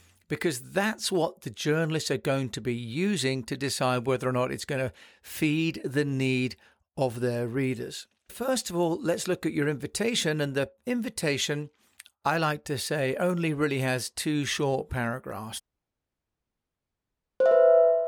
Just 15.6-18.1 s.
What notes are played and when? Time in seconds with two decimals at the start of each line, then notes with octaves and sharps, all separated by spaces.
17.40 C5
17.46 E5
17.51 B4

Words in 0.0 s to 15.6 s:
because that's what the journalists are going to be using to decide whether or not it's going to feed the need of their readers. First of all, let's look at your invitation. And the invitation, I like to say, only really has two short paragraphs.